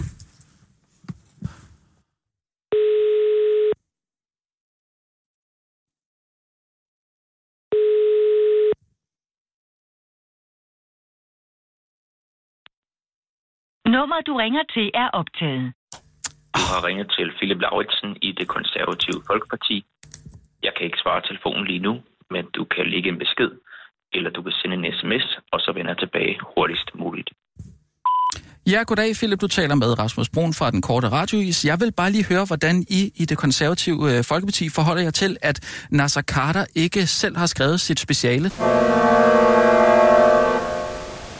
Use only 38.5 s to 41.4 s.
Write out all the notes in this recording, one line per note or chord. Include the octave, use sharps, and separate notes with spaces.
B2 F3 A3 A#3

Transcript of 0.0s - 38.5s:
Mm. Nummer, du ringer til, er optaget. Du har ringet til Philip Lauritsen i det konservative Folkeparti. Jeg kan ikke svare telefonen lige nu, men du kan lægge en besked, eller du kan sende en sms, og så vender jeg tilbage hurtigst muligt. Ja, goddag Philip. Du taler med Rasmus Brun fra Den Korte Radiois. Jeg vil bare lige høre, hvordan I i det konservative øh, Folkeparti forholder jer til, at Nasser Carter ikke selv har skrevet sit speciale,